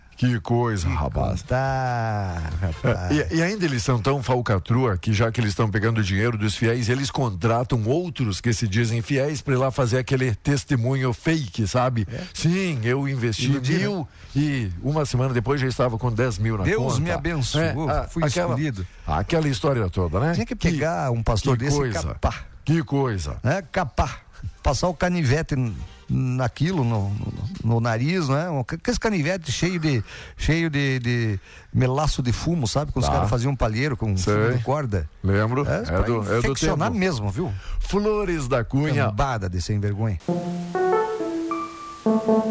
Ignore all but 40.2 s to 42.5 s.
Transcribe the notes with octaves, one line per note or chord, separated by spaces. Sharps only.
F3
F#4
A4
E4
D6
A3
A3